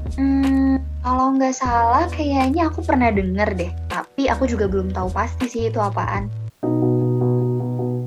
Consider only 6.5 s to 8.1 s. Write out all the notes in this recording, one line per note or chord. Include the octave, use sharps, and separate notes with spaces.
B2 D#4
B2
B2
B2
B2
B2
B2